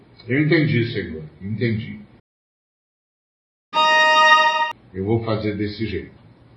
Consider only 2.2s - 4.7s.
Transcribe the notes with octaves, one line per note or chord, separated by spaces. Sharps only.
D#5 A#5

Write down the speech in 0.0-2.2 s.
Eu entendi, Senhor, entendi.